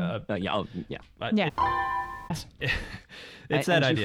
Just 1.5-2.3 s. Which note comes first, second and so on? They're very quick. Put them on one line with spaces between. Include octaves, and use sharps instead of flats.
C6 B5 G5 A6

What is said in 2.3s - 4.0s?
It's, it's And- that and you idea.